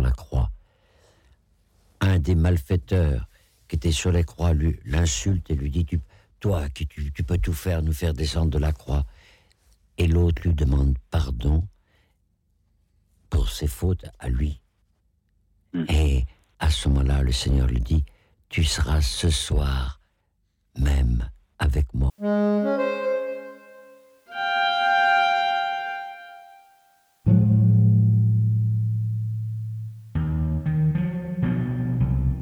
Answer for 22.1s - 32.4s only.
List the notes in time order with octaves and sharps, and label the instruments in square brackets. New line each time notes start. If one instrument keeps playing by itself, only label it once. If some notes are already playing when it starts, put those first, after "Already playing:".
[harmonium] G#3
C#4
C5
[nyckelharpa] F5 G5
[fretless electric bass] A2 F3 F#3 G#3
[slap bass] D#2
D#3
F3 F#3
B2 F3 F#3
C2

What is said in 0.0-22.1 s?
la croix. Un des malfaiteurs qui était sur la croix l'insulte et lui dit tu, toi qui tu, tu peux tout faire nous faire descendre de la croix et l'autre lui demande pardon pour ses fautes à lui. Et à ce moment-là, le Seigneur lui dit, tu seras ce soir même avec moi